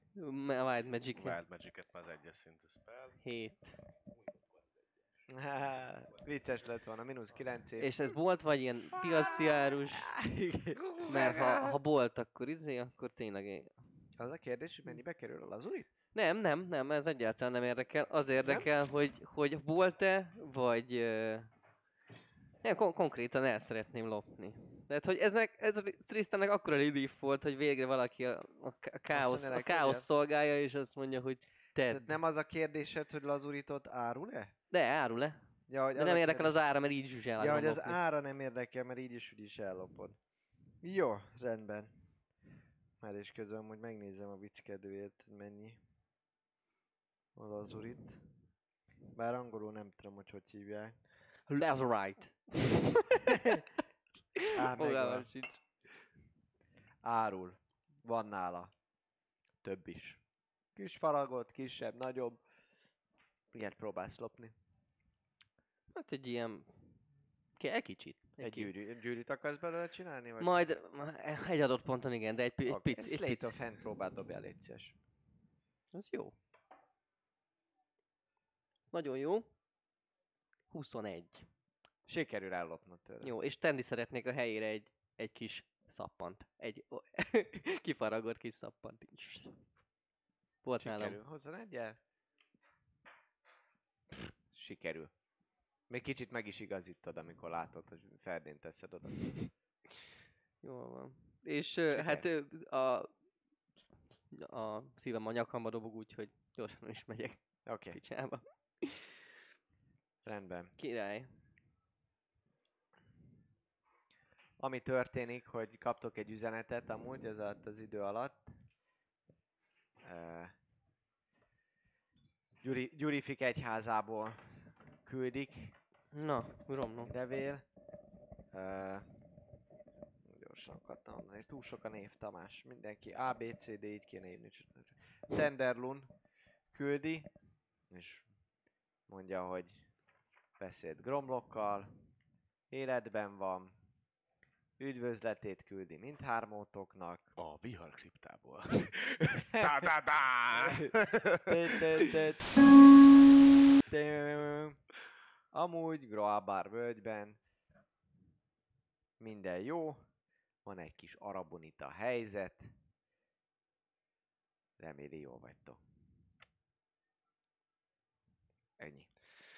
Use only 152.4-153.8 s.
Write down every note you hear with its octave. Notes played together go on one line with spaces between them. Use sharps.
C#4